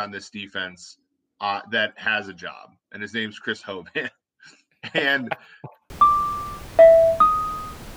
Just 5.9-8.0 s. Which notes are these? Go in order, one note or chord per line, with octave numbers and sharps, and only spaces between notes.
D6
E5
D#6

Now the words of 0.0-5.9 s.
on this defense uh, that has a job, and his name's Chris Hovan." and